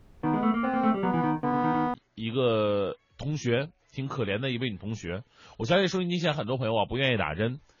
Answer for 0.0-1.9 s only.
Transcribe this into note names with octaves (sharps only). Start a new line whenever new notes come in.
D#3 B3
G#3
A3
A#3
B3 C4
A#3
A3
G3
F#3 B3
E3
D#3
D3 B3
D3
D#3
D#3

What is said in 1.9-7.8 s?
一个同学挺可怜的一位女同学。我相信收音机前很多朋友啊不愿意打针